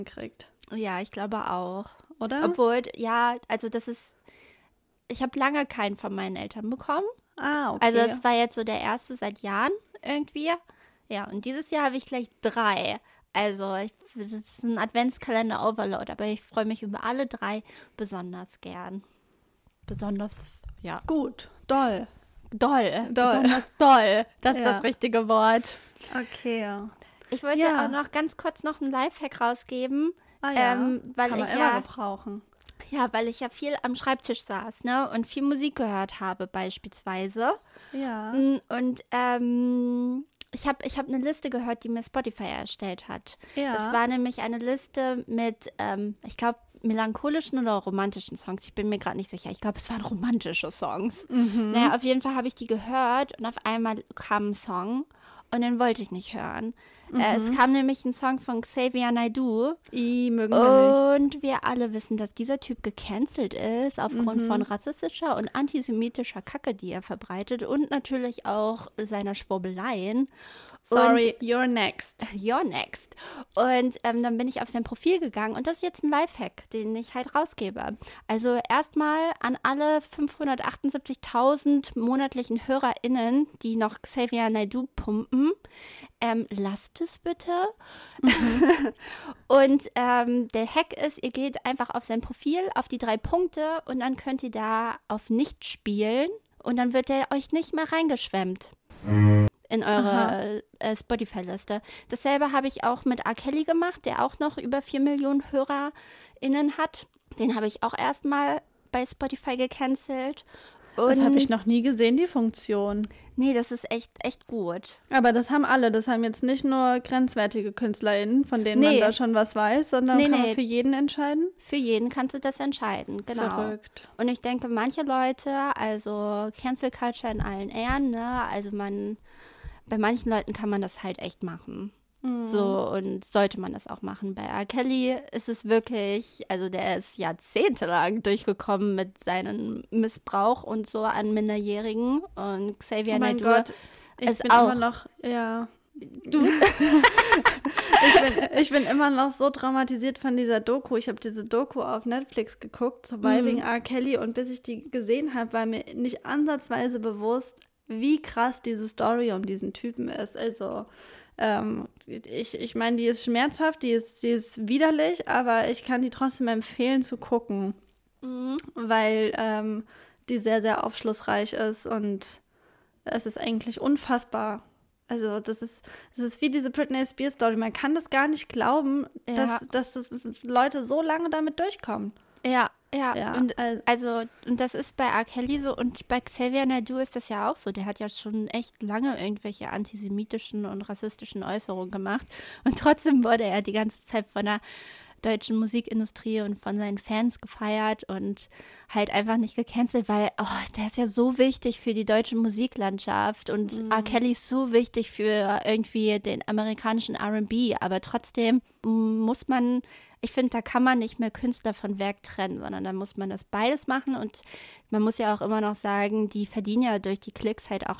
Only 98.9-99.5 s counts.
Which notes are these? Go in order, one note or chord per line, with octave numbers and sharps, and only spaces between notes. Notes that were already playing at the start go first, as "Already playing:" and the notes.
G#2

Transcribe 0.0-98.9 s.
kriegt. ja, ich glaube auch. Oder? Obwohl, ja, also das ist. Ich habe lange keinen von meinen Eltern bekommen. Ah, okay. Also es war jetzt so der erste seit Jahren irgendwie. Ja, und dieses Jahr habe ich gleich drei. Also ich, es ist ein Adventskalender Overload, aber ich freue mich über alle drei besonders gern. Besonders, ja. Gut, doll. Doll. Doll. Besonders doll. Das ist Ja. das richtige Wort. Okay. Ich wollte Ja. auch noch ganz kurz noch einen Lifehack rausgeben. Ah ja, ähm, weil kann man ich immer ja, gebrauchen. Ja, weil ich ja viel am Schreibtisch saß, ne, und viel Musik gehört habe beispielsweise. Ja. Mm, Und ähm, ich habe ich hab eine Liste gehört, die mir Spotify erstellt hat. Ja. Das war nämlich eine Liste mit, ähm, ich glaube, melancholischen oder romantischen Songs. Ich bin mir gerade nicht sicher. Ich glaube, es waren romantische Songs. Naja, auf jeden Fall habe ich die gehört und auf einmal kam ein Song und den wollte ich nicht hören. Äh, es kam nämlich ein Song von Xavier Naidoo I, mögen wir nicht. und wir alle wissen, dass dieser Typ gecancelt ist aufgrund von rassistischer und antisemitischer Kacke, die er verbreitet und natürlich auch seiner Schwurbeleien. Sorry, you're next. Und, you're next. Und ähm, dann bin ich auf sein Profil gegangen und das ist jetzt ein Lifehack, den ich halt rausgebe. Also erstmal an alle 578.000 monatlichen HörerInnen, die noch Xavier Naidoo pumpen, ähm, lasst es bitte. und ähm, der Hack ist, ihr geht einfach auf sein Profil, auf die drei Punkte und dann könnt ihr da auf Nicht spielen und dann wird er euch nicht mehr reingeschwemmt